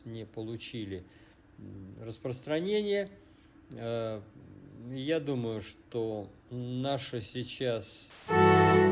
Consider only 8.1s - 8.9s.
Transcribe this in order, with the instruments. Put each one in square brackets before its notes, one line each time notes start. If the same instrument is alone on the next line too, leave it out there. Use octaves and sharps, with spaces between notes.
[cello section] G2 E3 F#4 A4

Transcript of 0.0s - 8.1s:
не получили распространение. Э, я думаю, что наши сейчас,